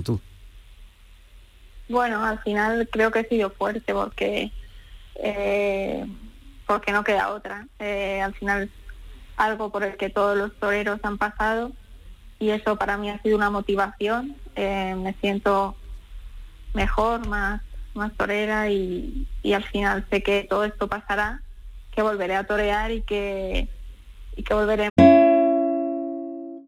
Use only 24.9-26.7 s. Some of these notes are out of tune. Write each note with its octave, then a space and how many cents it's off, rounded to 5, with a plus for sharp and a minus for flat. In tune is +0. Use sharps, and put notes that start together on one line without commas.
C#4 +0 E4 +35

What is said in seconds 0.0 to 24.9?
tú? Bueno, al final creo que he sido fuerte porque eh, porque no queda otra. Eh, al final algo por el que todos los toreros han pasado y eso para mí ha sido una motivación. Eh, me siento mejor, más, más torera y, al final sé que todo esto pasará, que volveré a torear y que, y que volveré